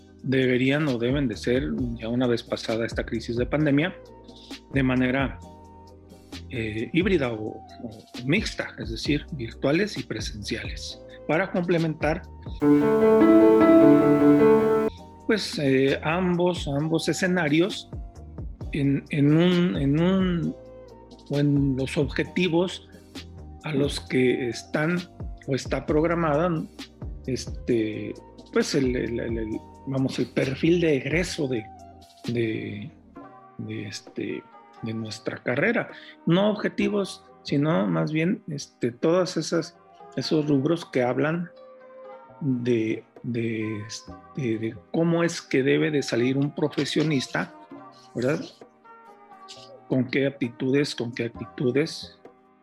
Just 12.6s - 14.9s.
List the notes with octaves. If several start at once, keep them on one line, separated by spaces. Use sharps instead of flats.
D3
A3
A3
E4
A3
E4
D3
D3
D3
A3
A3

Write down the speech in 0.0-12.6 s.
deberían o deben de ser, ya una vez pasada esta crisis de pandemia, de manera eh, híbrida o, mixta, es decir, virtuales y presenciales, para complementar